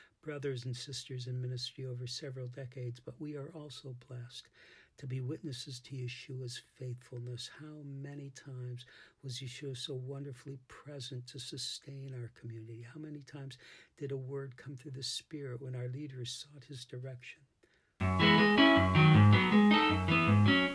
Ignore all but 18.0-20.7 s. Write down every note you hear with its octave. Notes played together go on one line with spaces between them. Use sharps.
F#2
E3 G#3 B3
G#3
C#4 E4
F#2
D#3 F#3
G#2
F#3 B3
G#3
D#4 A4
F#2
E3 B3
G#2
F#3 C#4